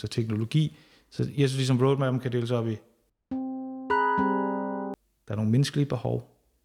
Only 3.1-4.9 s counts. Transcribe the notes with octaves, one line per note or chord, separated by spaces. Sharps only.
C4
G#4 A#5 B5 F#6
G3 C4